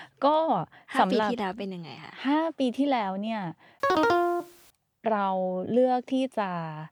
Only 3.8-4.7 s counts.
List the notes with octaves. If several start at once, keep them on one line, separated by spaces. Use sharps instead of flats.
C#5
F#4
D#4
A#4
F4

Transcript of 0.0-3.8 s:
ก็ห้าสำปีหรับที่แล้วเป็นยังไงคะห้าปีที่แล้วเนี่ย